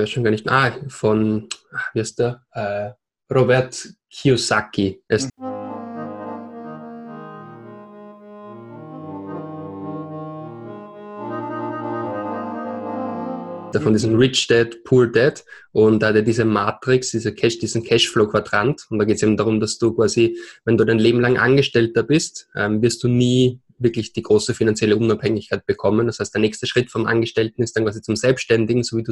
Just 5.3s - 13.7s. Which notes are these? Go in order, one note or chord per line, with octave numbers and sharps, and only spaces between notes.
G#2 C4
C4
A#3 D4
G#2 D#3 D#4
D#4
A#3 D4
A#3
D#3 D#4
A#3
D#3 G#3 D#4
A#2
G#3
G#3
G#3
A#2
D#3 D4
C4
G2
D4
D#3 D#4
F3 F4
G2
D#3
D#3
A#2
G#3
G#3
A#2 D4
D#4
D4
A#2 D#4
D4
A#2 D#4
D4
D#4
G#2 D4
D#4
D4
A#3
D#4
D4
G#2 D#4
D4
A#3 D4
C4
D4
F3
D4
C4
G#2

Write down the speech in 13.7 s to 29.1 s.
der von diesem Rich Dad, Poor Dad und da hat er diese Matrix, diese Cash, diesen Cashflow-Quadrant und da geht es eben darum, dass du quasi, wenn du dein Leben lang Angestellter bist, ähm, wirst du nie wirklich die große finanzielle Unabhängigkeit bekommen. Das heißt, der nächste Schritt vom Angestellten ist dann quasi zum Selbstständigen, so wie du